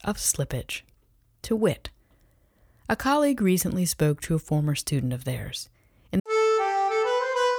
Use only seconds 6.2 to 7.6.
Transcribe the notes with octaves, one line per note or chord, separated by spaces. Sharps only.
A4
G4
A4
B4
C5
B4